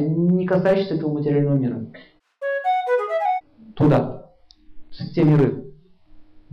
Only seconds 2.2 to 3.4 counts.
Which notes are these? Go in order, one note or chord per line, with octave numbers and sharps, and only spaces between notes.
C#5
F#5
B4
G#4
E5
G#5
F#5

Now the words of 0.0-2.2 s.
не касающийся этого материального мира.